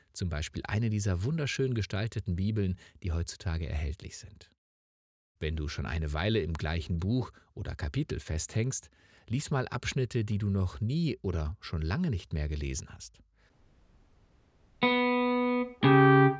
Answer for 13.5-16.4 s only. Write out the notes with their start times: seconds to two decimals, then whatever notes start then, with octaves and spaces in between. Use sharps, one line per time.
14.83 B3
15.84 C#3 G4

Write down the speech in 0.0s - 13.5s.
zum Beispiel eine dieser wunderschön gestalteten Bibeln, die heutzutage erhältlich sind. Wenn du schon eine Weile im gleichen Buch oder Kapitel festhängst, lies mal Abschnitte, die du noch nie oder schon lange nicht mehr gelesen hast.